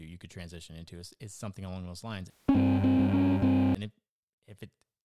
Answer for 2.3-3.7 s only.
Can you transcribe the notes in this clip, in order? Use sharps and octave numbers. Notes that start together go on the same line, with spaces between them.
C#4
G2 C4
C4
G2
C#4
G2 C4